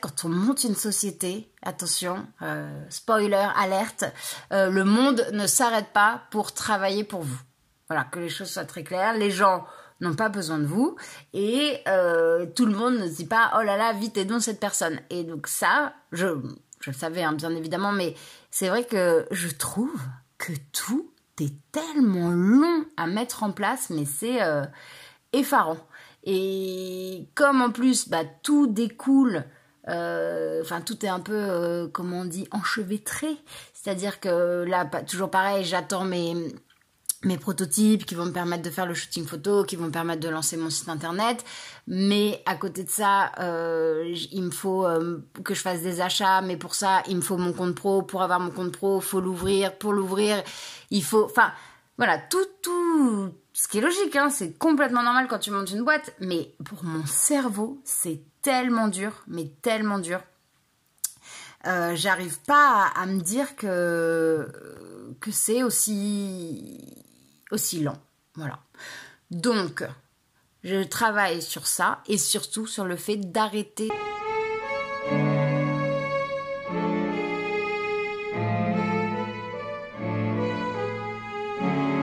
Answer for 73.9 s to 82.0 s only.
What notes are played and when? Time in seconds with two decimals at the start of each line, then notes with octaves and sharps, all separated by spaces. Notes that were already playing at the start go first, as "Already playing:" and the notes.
Already playing: G#4
74.24 A4
74.64 C#5
75.04 D3 G#3 B3 D4 C#5
76.68 F3 G#3 D4 A4
77.10 G#4
78.33 A2 F3 G#3
78.73 A4
79.14 B4
79.55 D5
79.96 A2 F3 A3 D4 C#5
80.36 B4
80.78 G#4
81.59 D3 F#3 A3 C#4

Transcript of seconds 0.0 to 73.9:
quand on monte une société, attention, euh, spoiler, alerte, euh, le monde ne s'arrête pas pour travailler pour vous. Voilà, que les choses soient très claires. Les gens n'ont pas besoin de vous et euh, tout le monde ne dit pas oh là là vite aidons cette personne. Et donc ça, je je le savais hein, bien évidemment, mais c'est vrai que je trouve que tout est tellement long à mettre en place, mais c'est effarant. Et comme en plus, bah, tout découle, euh, enfin tout est un peu, euh, comment on dit, enchevêtré. C'est-à-dire que là, toujours pareil, j'attends mes, mes prototypes qui vont me permettre de faire le shooting photo, qui vont me permettre de lancer mon site internet. Mais à côté de ça, euh, il me faut que je fasse des achats, mais pour ça, il me faut mon compte pro. Pour avoir mon compte pro, faut l'ouvrir. Pour l'ouvrir, il faut, enfin, voilà, tout, tout, ce qui est logique, hein, c'est complètement normal quand tu montes une boîte, mais pour mon cerveau, c'est tellement dur, mais tellement dur. Euh, j'arrive pas à, me dire que, c'est aussi, aussi lent. Voilà. Donc, je travaille sur ça et surtout sur le fait d'arrêter